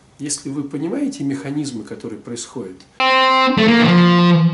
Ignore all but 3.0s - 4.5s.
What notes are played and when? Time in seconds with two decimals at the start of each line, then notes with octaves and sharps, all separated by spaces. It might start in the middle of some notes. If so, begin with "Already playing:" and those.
Already playing: C4
3.58 A3
3.68 A#3
3.80 E3
3.87 F3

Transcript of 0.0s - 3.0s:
если вы понимаете механизмы, которые происходят,